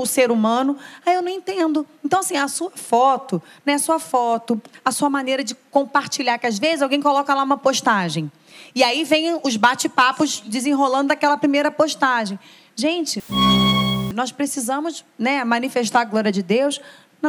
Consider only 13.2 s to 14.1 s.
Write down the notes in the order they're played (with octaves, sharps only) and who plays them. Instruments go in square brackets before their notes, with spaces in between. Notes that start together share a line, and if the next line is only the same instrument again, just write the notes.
[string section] C2 C#6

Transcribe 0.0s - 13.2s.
ser humano. Aí eu não entendo. Então, assim, a sua foto, né, a sua foto, a sua maneira de compartilhar, que às vezes alguém coloca lá uma postagem. E aí vem os bate-papos desenrolando daquela primeira postagem. Gente,